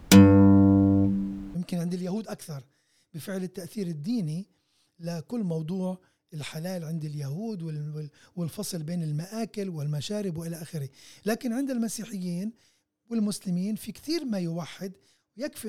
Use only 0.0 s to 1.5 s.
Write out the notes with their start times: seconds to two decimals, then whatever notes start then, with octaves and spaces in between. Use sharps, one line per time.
0.12 G2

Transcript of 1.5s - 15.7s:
يمكن عند اليهود أكثر بفعل التأثير الديني لكل موضوع الحلال عند اليهود والفصل بين المآكل والمشارب وإلى آخره. لكن عند المسيحيين والمسلمين في كثير ما يوحد يكفي